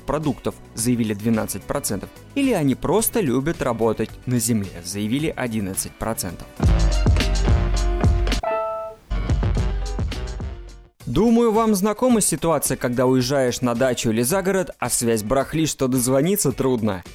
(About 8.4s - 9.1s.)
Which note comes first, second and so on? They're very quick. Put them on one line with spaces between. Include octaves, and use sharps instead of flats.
E5 A5 A4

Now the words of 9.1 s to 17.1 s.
Думаю, вам знакома ситуация, когда уезжаешь на дачу или за город, а связь брахли, что дозвониться трудно.